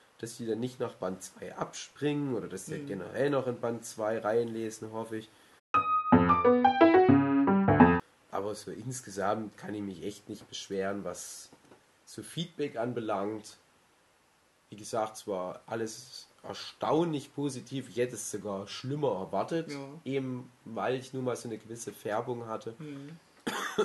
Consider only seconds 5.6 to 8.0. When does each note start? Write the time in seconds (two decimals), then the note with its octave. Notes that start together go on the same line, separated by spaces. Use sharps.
5.74 D#6
6.12 F2
6.29 D6
6.45 B3
6.64 G5
6.81 E4
6.94 F#4
7.08 C#3
7.47 G3
7.68 D2
7.80 F2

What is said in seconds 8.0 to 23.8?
Aber so insgesamt kann ich mich echt nicht beschweren, was so Feedback anbelangt. Wie gesagt, es war alles erstaunlich positiv. Ich hätte es sogar schlimmer erwartet, Ja. eben weil ich nun mal so eine gewisse Färbung hatte.